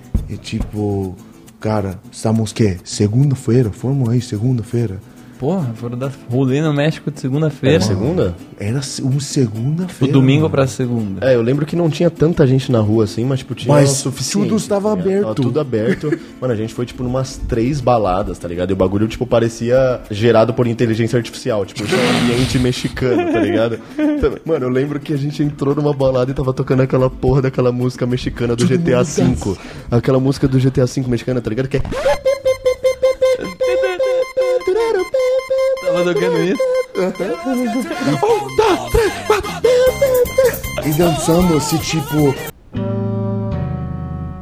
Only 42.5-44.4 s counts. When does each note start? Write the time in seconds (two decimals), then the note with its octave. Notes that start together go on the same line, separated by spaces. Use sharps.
42.74 A2 E3 G3 B3
43.51 E2 C3 D#3 F#3